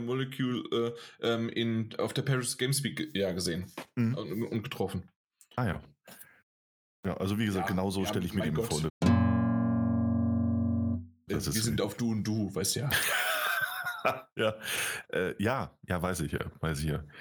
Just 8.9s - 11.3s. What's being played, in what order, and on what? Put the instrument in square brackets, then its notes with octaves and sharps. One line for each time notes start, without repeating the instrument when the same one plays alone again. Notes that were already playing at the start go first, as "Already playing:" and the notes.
[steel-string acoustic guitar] F#2 A#2